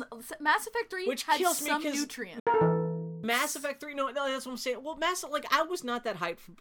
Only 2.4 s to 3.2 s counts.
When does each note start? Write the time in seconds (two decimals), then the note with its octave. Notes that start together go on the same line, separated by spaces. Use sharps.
2.47 A#4
2.54 A4
2.61 E3